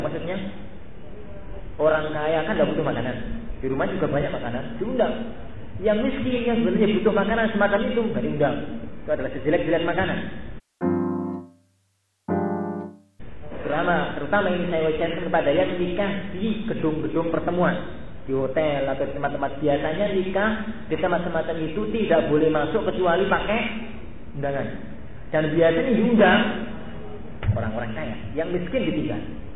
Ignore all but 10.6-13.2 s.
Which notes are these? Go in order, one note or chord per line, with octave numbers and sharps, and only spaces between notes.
G2 F3 C4 F4
G2 F3 G#3 D4 G4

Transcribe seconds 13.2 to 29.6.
Terutama, terutama ini saya wajarkan kepada yang nikah di gedung-gedung pertemuan di hotel atau di tempat-tempat biasanya nikah di tempat semacam itu tidak boleh masuk kecuali pakai undangan. Dan biasanya diundang orang-orang kaya, yang miskin ditinggal.